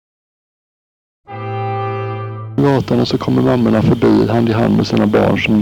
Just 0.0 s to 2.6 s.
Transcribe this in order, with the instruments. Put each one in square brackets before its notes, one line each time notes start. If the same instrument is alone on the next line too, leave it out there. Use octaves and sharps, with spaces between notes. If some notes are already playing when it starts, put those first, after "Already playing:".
[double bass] A2 [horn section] B3 C4 G4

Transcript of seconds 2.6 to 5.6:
gatan och så kommer mammorna förbi hand i hand med sina barn som